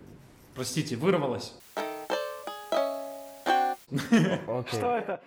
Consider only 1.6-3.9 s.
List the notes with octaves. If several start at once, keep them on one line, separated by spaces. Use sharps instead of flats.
D#3 E3 A4 E5
A4 C5 D5
G#4
C#4 D#5 E5
C4 D4 F#4 G5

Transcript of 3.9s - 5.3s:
Okay. Что это?